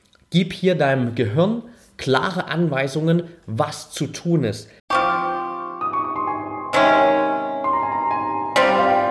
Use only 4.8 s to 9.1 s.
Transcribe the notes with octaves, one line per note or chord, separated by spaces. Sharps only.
F3 C4 G4 C#6
D#6
C#6
C#6
C6
G#5
C3 D#3 G#3 C#4
C6
A#5
G#5
A#5
G#5
G3 C4 F4
G5
F5
G5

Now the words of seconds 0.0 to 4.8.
gib hier deinem Gehirn klare Anweisungen, was zu tun ist.